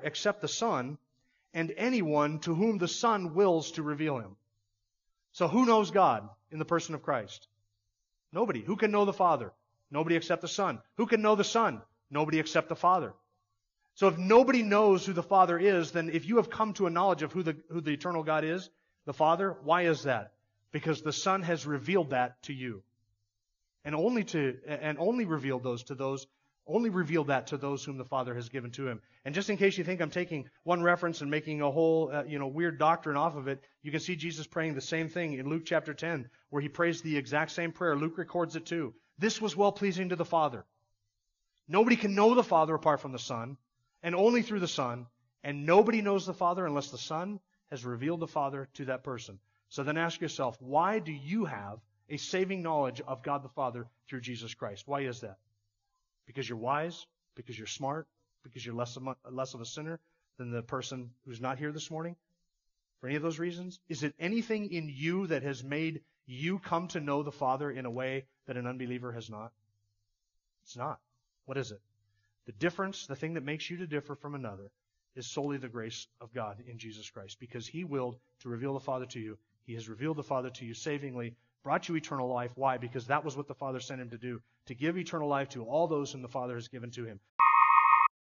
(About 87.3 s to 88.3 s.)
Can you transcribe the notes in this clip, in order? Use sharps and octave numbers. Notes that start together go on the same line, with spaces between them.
A#5 C6 C#6 D#6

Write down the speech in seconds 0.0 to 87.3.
except the Son, and anyone to whom the Son wills to reveal him. So who knows God in the person of Christ? Nobody. Who can know the Father? Nobody except the Son. Who can know the Son? Nobody except the Father. So if nobody knows who the Father is, then if you have come to a knowledge of who the, who the eternal God is, the Father. Why is that? Because the Son has revealed that to you. And only to, and only revealed those to those, only revealed that to those whom the Father has given to him. And just in case you think I'm taking one reference and making a whole, uh, you know, weird doctrine off of it, you can see Jesus praying the same thing in Luke chapter 10, where he prays the exact same prayer. Luke records it too. This was well pleasing to the Father. Nobody can know the Father apart from the Son, and only through the Son, and nobody knows the Father unless the Son has revealed the Father to that person. So then ask yourself, why do you have a saving knowledge of God the Father through Jesus Christ? Why is that? Because you're wise? Because you're smart? Because you're less of, a, less of a sinner than the person who's not here this morning? For any of those reasons? Is it anything in you that has made you come to know the Father in a way that an unbeliever has not? It's not. What is it? The difference, the thing that makes you to differ from another, is solely the grace of God in Jesus Christ. Because He willed to reveal the Father to you. He has revealed the Father to you savingly, brought you eternal life. Why? Because that was what the Father sent Him to do. To give eternal life to all those whom the Father has given to Him.